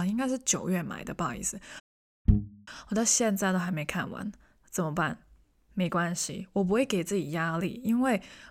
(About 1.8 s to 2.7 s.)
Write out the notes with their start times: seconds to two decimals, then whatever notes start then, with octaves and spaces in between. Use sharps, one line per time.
2.28 G#2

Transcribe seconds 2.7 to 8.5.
我到现在都还没看完，怎么办？没关系，我不会给自己压力，因为